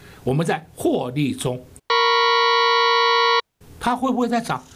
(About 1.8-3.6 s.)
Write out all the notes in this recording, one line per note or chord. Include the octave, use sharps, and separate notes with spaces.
A#4 B5 C#6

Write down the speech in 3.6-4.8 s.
它会不会再涨？